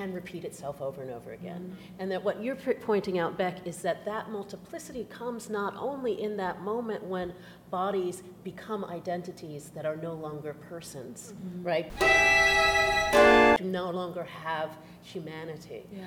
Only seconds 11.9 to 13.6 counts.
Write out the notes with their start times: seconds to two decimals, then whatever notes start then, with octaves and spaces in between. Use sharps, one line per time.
12.01 G4 E5 G#5 B6
13.13 A#3 D4 F4 G#4 F#5 A5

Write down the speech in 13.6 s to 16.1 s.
Do no longer have humanity,